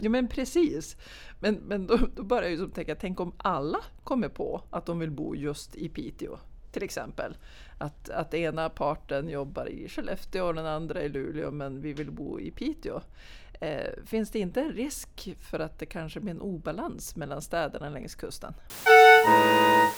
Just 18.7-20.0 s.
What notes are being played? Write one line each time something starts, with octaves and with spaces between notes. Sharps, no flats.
A4 F#5
A2 G#3 D#4 B4 A#5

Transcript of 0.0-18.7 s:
Ja men precis. Men, men då, då börjar jag ju som tänka, tänk om alla kommer på att de vill bo just i Piteå. Till exempel. Att, att ena parten jobbar i Skellefteå och den andra i Luleå men vi vill bo i Piteå. Eh, finns det inte en risk för att det kanske blir en obalans mellan städerna längs kusten?